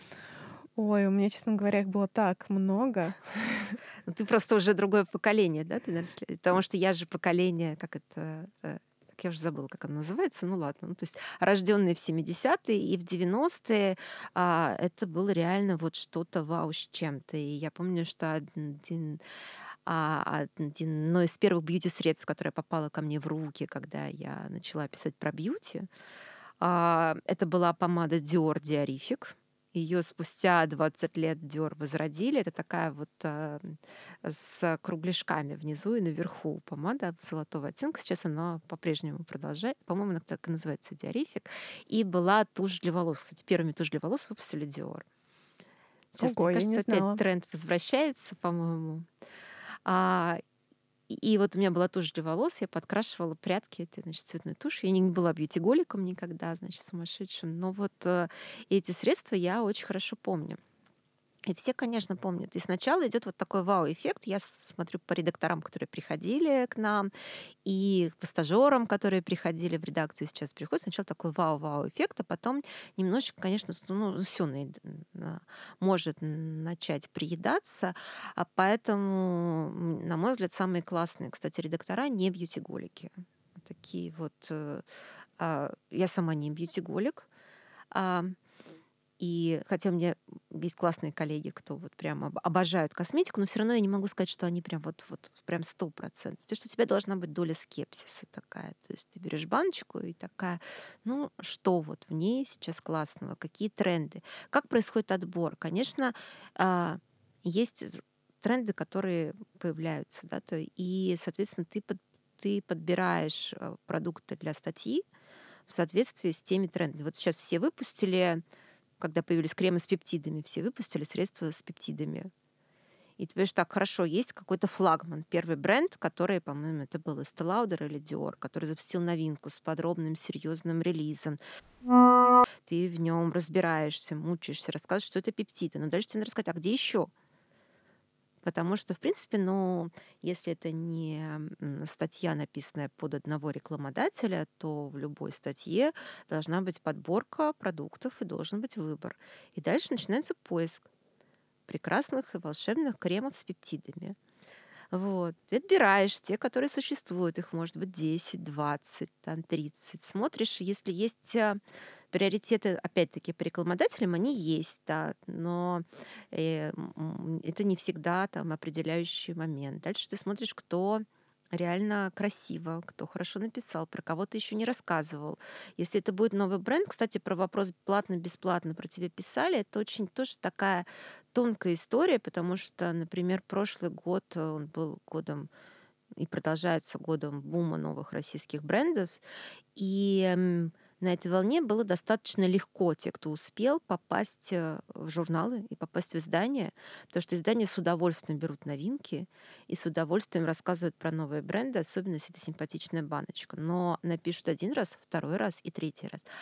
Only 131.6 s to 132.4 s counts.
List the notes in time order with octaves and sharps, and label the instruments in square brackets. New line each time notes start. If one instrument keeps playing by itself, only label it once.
[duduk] B3